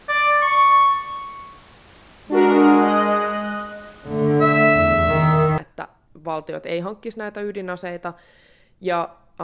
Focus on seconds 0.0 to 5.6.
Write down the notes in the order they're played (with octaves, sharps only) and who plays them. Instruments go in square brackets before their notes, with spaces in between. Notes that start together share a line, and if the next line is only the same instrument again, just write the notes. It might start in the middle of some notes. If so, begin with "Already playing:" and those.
[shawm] D5
C#6
[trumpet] G#3 [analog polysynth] D4 F#4 A#4
[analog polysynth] D#5 F#6
[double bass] D3 A3
[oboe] E5
[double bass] E2
D#3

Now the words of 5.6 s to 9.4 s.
että valtiot ei hankkisi näitä ydinaseita. Ja